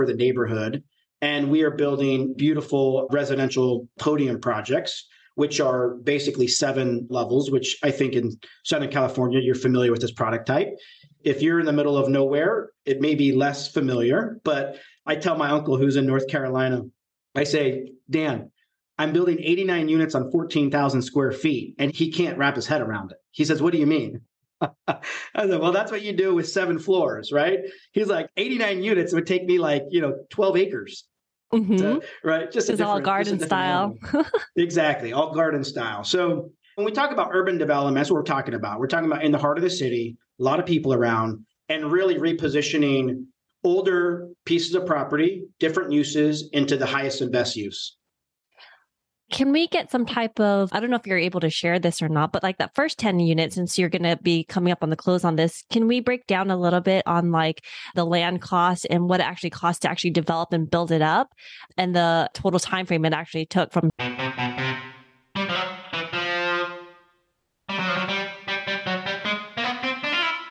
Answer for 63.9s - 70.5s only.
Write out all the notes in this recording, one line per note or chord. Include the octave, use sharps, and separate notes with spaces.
B2
C3
B2
C3
G3
F3
F#3
E3
F3
G3
F#3
F3
F#3
G3
G3
G3
F#3
G3
G#3
A#3
B3
C4
D4
F4
E4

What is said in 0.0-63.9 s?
the neighborhood. And we are building beautiful residential podium projects which are basically seven levels, which I think in Southern California, you're familiar with this product type. If you're in the middle of nowhere, it may be less familiar, but I tell my uncle who's in North Carolina, I say, Dan, I'm building 89 units on 14,000 square feet, and he can't wrap his head around it. He says, What do you mean? I said, Well, that's what you do with seven floors, right? He's like, 89 units would take me like, you know, 12 acres. Mm-hmm. So, right. Just it's all garden style. exactly. All garden style. So when we talk about urban development, that's what we're talking about. We're talking about in the heart of the city, a lot of people around, and really repositioning older pieces of property, different uses into the highest and best use. Can we get some type of, I don't know if you're able to share this or not, but like that first 10 units, since you're going to be coming up on the close on this, can we break down a little bit on like the land cost and what it actually costs to actually develop and build it up and the total time frame it actually took from